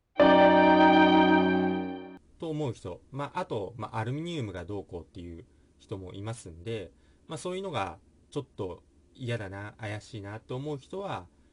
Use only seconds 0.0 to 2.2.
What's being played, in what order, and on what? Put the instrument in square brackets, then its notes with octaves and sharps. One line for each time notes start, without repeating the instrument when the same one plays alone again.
[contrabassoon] F#2 [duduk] D#4 [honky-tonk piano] D5 [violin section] G5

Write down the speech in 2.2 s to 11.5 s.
と思う人、まあ、あと、まあ、アルミニウムがどうこうっていう人もいますんで、まあ、そういうのがちょっと嫌だな、怪しいなと思う人は、